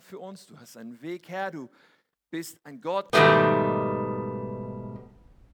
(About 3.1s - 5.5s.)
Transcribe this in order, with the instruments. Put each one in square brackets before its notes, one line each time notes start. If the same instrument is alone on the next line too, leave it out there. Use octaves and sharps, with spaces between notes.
[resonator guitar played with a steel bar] G#2 B2 D#3 G3 A3 B3